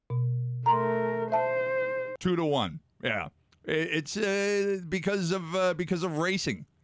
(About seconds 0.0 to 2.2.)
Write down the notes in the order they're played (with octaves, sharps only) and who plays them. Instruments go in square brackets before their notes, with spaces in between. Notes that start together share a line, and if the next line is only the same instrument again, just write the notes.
[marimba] B2
[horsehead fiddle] A3 A#4 [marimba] A#5 C6
[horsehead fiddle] C5 [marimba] E5 A5